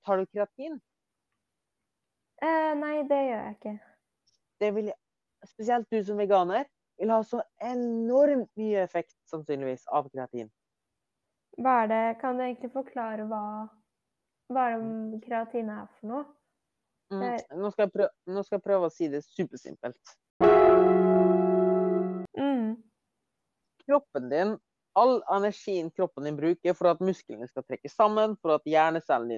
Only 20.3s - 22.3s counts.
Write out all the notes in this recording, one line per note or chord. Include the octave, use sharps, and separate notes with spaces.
F#3 F4 F#4 G#4 E5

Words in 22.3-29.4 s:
Mm. kroppen din, all energien kroppen din bruker for at musklene skal trekke sammen, for at hjernecellene